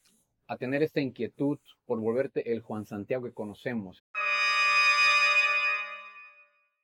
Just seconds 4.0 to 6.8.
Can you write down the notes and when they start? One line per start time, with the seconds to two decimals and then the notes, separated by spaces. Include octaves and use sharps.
4.17 G#3 D5 D#6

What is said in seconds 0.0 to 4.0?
a tener esta inquietud por volverte el Juan Santiago que conocemos?